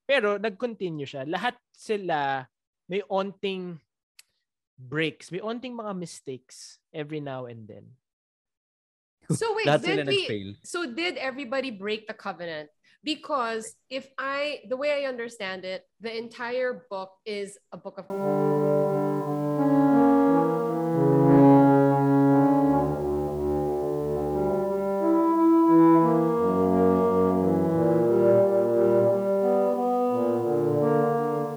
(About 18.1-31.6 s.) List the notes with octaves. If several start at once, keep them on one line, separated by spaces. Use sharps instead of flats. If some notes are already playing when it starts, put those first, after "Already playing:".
Already playing: G3
D3
G3
D3
D3
C#4
A#3
E3
E3
C#3
C#4
C#3
C#4
D3
D2
D2
D2
D3
D2
G3
G3
E4
E4
E3
A#3
F#2
A#3
F#2
E3
A#2
G3
A#2
G3
G3
B3
B3
A#2
D3
A#3
D3